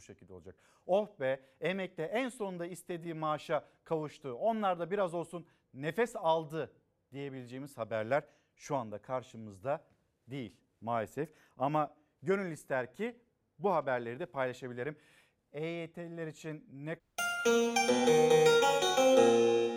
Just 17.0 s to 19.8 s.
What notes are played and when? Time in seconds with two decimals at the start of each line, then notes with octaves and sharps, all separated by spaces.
17.19 F5
17.46 A#3
17.76 G5
17.88 B2
18.07 D#3
18.31 D#3
18.46 A#4
18.62 C#4
18.82 F#4
18.97 C4
19.17 A#2